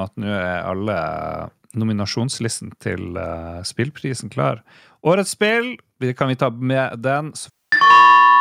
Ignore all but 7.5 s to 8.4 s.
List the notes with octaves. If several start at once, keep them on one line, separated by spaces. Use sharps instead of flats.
A6
C#6
B5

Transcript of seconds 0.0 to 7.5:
at nå er alle nominasjonslisten til uh, spillprisen klar. Årets spill, vi- kan vi ta med den, så